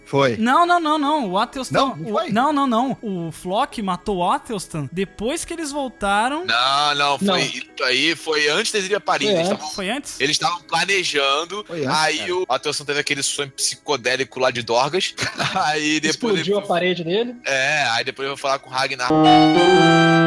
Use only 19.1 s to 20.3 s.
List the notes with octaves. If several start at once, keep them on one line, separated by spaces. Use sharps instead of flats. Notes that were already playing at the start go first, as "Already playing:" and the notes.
Already playing: D#3
F#5
F3 G5
F#3
E3